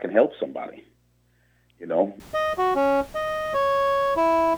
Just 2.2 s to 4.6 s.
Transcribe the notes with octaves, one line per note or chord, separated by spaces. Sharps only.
D#5
F#4
C#4
D#5
C#5
E4